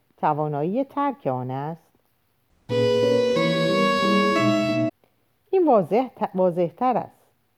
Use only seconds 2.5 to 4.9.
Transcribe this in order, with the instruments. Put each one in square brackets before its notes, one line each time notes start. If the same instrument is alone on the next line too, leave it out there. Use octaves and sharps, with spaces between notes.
[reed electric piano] A#2 A#3 C#4 G#4 [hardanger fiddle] B4
[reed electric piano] A#3 C#4 G4 A#4 C#5
[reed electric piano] E3 A#3 E4 G4 [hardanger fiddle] C#5
[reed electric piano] G3 B3 G4 A#4
G3 A#3 E4 G#4
[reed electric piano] B2 G#3 D#4 [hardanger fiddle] E5
[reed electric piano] B2 A#3 D#4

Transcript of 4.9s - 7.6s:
این واضح, واضح تر است.